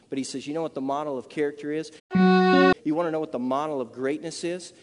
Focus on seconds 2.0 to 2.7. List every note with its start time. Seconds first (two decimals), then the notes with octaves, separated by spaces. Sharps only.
2.14 F#3 F#4
2.53 C#4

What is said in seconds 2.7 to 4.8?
You want to know what the model of greatness is?